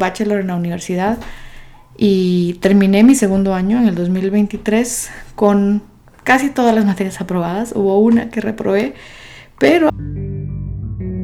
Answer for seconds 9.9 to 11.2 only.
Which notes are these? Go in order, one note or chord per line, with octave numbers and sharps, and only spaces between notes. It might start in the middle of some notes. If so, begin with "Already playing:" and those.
Already playing: A1 G2
D3
G3
A1
G2
B1
A2
F#3